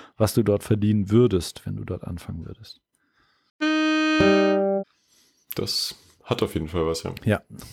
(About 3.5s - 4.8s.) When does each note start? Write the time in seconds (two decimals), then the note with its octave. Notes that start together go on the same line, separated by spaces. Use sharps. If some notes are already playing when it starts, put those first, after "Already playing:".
3.62 D#4
4.20 G3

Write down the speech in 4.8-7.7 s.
Das hat auf jeden Fall was, ja. Ja.